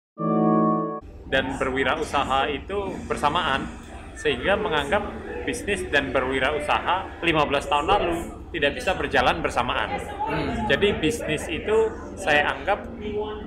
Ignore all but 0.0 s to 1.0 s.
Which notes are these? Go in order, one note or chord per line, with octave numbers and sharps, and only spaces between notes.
E3 A3 D#4 F#4 C#5 D5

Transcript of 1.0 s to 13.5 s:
dan berwirausaha itu bersamaan sehingga menganggap bisnis dan berwirausaha 15 tahun lalu tidak bisa berjalan bersamaan. Jadi bisnis itu saya anggap